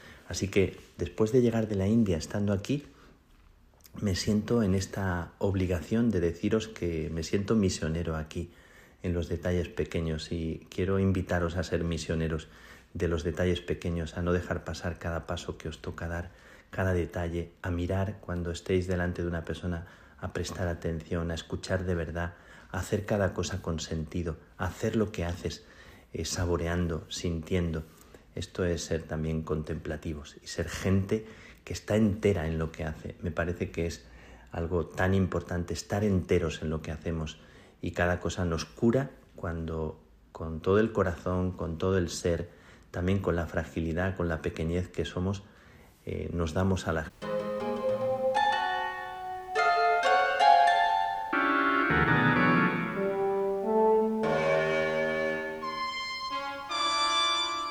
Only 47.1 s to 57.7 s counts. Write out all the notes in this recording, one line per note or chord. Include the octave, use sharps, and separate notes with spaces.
E3 G#3 C5
G#3
A#3 G#4
C5
A#2 G#3
C4
G#5 A5
F#4
A4 D#5 F5
C5 C#5 F#5
F5 G5 G#5
A5
C#4 D4 E4 F4 G4
D2 E3 A3 G#4 A#4 F#5
B2 D#3 D4 G#4 A5 A#5
E3 F#3 B3 G#4 C#5 D6
F3 A3 C#4
G3
A3
D#2
C6
C#4
D4 E4 F4 D6